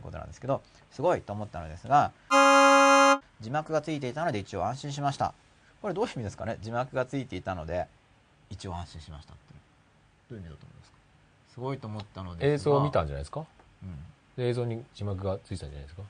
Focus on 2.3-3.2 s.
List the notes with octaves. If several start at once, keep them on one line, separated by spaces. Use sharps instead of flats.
C#4 C6 D#6 F6